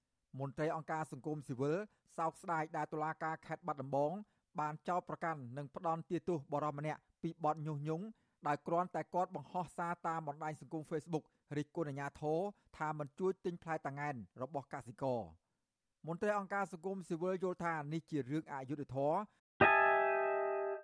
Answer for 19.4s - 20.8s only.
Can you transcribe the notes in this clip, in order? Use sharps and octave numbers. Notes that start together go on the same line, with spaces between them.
G4 D#5 E5 G#5 A5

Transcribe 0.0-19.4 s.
មន្ត្រីអង្គការសង្គមស៊ីវិលសោកស្ដាយដែលតុលាការខេត្តបាត់ដំបងបានចោទប្រកាន់និងផ្ដន់ទាទោសបរិមម្នាក់ពីបទញុះញង់ ដោយគ្រាន់តែគាត់បង្ហោះសារតាមបណ្ដាញសង្គម Facebook រិះគន់អាជ្ញាធរថាមិនជួយទិញផ្លែតាងែនរបស់កសិករមន្ត្រីអង្គការសង្គមស៊ីវិលយល់ថានេះជារឿងអយុត្តិធម៌